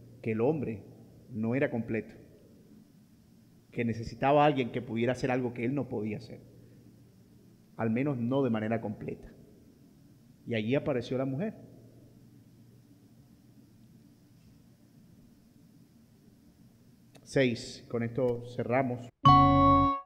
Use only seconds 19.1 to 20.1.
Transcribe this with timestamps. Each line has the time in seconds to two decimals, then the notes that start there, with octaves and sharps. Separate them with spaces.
19.25 F1 C#3 B3 C#4 C#5 F#5 C#6